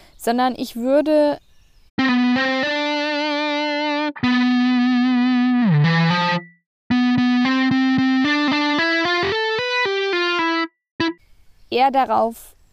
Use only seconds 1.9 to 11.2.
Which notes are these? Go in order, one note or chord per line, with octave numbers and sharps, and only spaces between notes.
C4
B3
C4
D4
B3
D3
E3
F3
B3
B3
C4
C4
C4
D4
C4
D4
E4
F4
G4
A4
B4
G4
F4
E4
E4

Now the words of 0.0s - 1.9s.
sondern ich würde